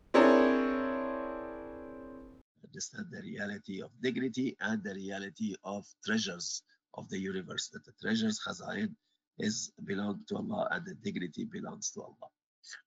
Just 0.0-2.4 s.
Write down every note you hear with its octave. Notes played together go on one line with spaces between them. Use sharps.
C4 D4 E4 G#4 A#4 C#5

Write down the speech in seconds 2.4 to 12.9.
understand the reality of dignity and the reality of treasures of the universe, that the treasures Khazain is belong to Allah and the dignity belongs to Allah.